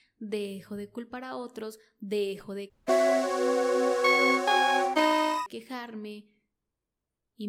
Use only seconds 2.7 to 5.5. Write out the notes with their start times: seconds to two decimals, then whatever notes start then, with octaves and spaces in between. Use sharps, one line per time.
2.88 C4 F#4 C#5 E5
3.37 B4
4.04 C#6
4.47 G5 G#5
4.96 D#4 B5 D#6 A#6 E7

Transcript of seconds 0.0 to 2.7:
dejo de culpar a otros, dejo de